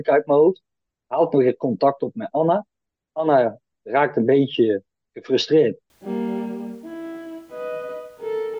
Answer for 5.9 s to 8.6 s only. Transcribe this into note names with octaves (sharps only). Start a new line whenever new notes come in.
G3 A#3
E4
B4 D#5
A4 A#4